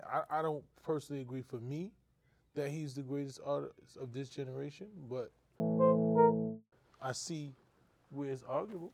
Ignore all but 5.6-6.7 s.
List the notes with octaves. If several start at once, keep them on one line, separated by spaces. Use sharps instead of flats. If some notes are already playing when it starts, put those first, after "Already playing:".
Already playing: A2 E3 A3
C5
A#4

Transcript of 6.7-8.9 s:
I see where it's arguable.